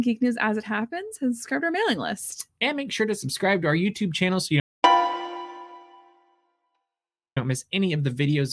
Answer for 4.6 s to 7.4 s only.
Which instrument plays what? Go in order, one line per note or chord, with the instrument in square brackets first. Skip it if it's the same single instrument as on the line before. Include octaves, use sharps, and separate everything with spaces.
[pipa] F4 G5 B5